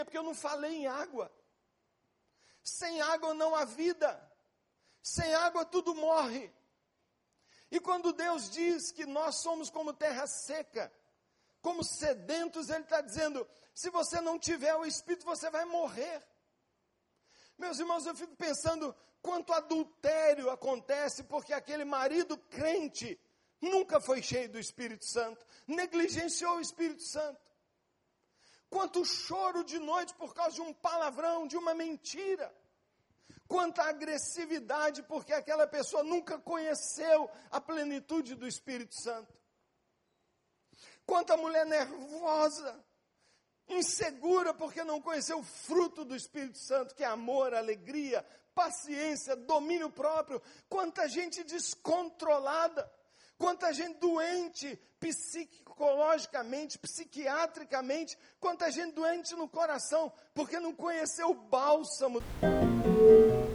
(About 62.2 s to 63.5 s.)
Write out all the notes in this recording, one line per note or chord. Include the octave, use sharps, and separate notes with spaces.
F#2 C4 D#4 G4 D#5 F5
A#2 A#3 C#4 F4
F#3 A3 B3
A#3 D#4 G4
B2